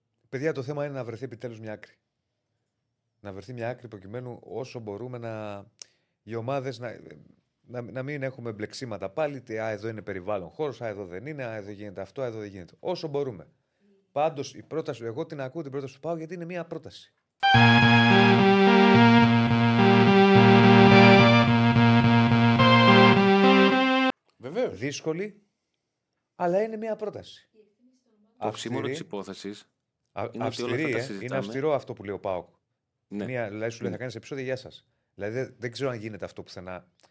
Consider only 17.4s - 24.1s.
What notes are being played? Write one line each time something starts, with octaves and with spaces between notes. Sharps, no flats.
G5
A#2 G#5
A#2
G3
G3
A#3
A#2
A#2
A#2
G3
G3
A#2
G3
A#2 D5
A#2
A#2
A#2
A#2
A#2
A#2 C5
G3
G3
C4
C4